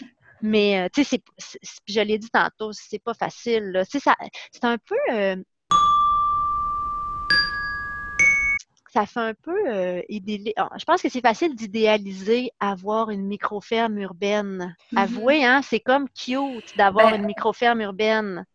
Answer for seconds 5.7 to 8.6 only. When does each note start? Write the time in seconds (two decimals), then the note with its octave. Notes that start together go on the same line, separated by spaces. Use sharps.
5.71 D6
7.30 G#6
8.19 C#7